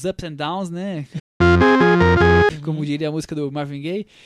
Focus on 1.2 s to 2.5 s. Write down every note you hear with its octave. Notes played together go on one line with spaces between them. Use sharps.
F2 F4
C4 G#4
F3 G#4
F2 A#4
F4
F2 G#4